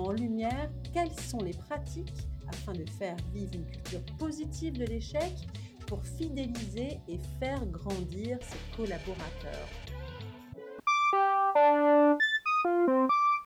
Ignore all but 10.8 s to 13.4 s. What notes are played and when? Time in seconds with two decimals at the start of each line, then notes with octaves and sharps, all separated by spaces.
10.87 D6
11.13 G4
11.55 D4
12.20 A6
12.46 D#6
12.65 F4
12.88 C4
13.09 D6